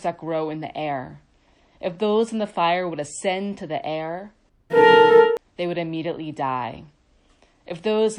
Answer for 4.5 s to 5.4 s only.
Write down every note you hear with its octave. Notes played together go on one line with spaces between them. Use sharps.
A4 A#4